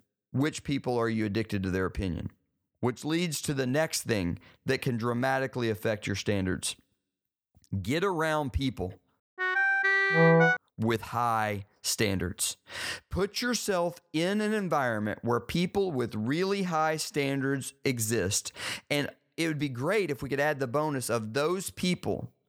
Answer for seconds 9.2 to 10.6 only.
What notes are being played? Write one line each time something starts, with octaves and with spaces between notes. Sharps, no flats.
F#4
G5
G4
E3
F#5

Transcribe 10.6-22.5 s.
with high standards. Put yourself in an environment where people with really high standards exist. And it would be great if we could add the bonus of those people